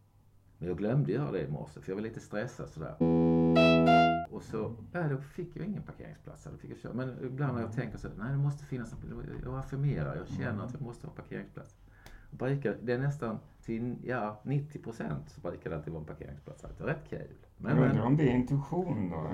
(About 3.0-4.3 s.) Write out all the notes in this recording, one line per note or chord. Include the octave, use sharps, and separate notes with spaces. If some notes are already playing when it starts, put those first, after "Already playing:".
Already playing: E2
E5
F5